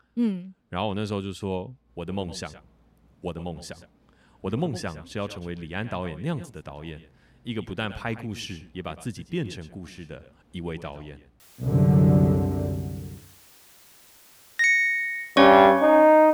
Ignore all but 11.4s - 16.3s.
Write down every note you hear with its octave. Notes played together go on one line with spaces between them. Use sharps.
C2 F#2 D3
A#6 C#7
G2 C#4 C#5 C#6
D#4